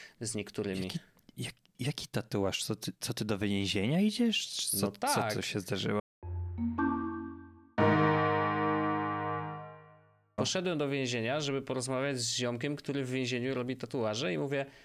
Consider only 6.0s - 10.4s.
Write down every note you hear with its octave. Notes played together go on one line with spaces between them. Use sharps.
F2
A#3
C#4 E4 A5 C#6 D6 G6
G#2 D#3